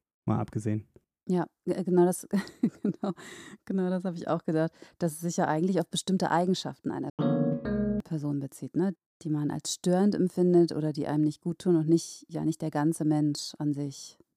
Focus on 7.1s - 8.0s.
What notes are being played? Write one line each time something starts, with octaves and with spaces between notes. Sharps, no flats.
D3 D#3 F3 A#3 B3 C#5
C2 G#3 A#3